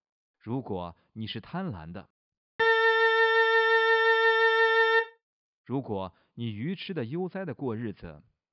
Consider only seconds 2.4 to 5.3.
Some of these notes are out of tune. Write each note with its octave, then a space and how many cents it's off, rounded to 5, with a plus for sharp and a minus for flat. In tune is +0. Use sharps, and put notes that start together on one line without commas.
A4 +40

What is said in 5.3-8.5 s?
如果你愚痴的悠哉的过日子，